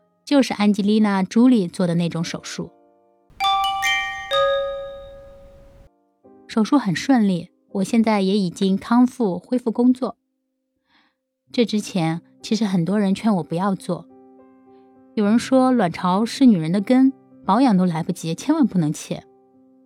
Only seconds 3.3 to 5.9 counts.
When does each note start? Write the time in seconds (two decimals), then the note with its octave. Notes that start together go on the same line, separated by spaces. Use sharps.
3.40 G5 D6
3.64 F#7
3.83 A#6 C7 D7 G7
4.31 C#5 D#6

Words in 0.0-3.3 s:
就是安吉丽娜·朱莉做的那种手术。